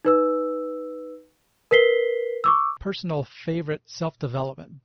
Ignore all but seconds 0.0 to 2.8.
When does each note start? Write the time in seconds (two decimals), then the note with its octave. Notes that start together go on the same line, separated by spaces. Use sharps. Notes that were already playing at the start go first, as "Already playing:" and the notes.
0.05 D#4 B4 E6
1.71 A#4 B4 B6 C7 G7
2.44 C#6 D6 E6